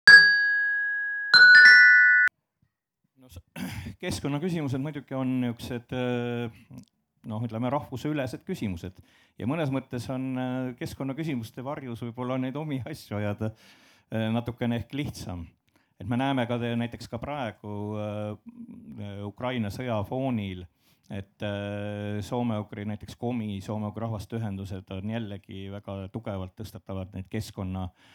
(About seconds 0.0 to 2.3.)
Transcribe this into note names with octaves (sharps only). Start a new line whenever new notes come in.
G#6
F#6
A6
B6